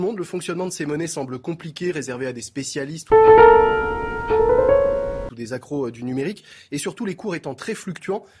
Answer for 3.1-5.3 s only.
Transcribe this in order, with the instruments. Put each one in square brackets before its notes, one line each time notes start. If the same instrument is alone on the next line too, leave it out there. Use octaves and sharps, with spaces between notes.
[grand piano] A4
A4
A#4
A4
A#4
B4
C5
C#5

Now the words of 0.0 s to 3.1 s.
monde, le fonctionnement de ces monnaies semble compliqué, réservé à des spécialistes